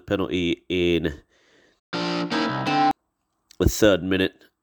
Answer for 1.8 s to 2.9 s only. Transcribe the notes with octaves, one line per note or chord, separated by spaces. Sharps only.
F3 D4
A#3 C#4 D#4 E4
C2
D3 C4